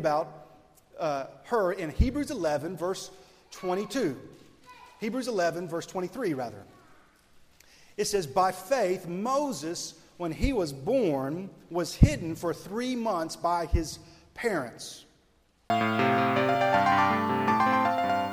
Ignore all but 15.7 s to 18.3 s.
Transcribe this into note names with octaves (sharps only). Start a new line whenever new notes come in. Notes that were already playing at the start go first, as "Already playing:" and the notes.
Already playing: A2 F5
A2
C3
C3
C3 D5
F5
C3
D5 G5
G2 F5 A5
G5 C6
G2
A5 D6
A3
C3
A2 A5 D6
G5 C6
C4
G5 C6
C4 F5 A5
F5
G2
F5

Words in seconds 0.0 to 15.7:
about uh, her in Hebrews 11, verse 22. Hebrews 11, verse 23, rather. It says, By faith, Moses, when he was born, was hidden for three months by his parents.